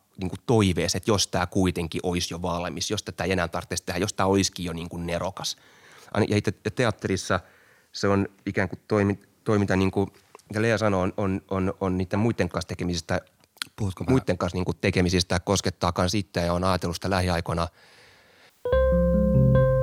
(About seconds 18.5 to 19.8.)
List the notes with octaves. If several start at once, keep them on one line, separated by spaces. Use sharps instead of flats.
B4
C2 C5
F3
G#3
C3
G#1 C5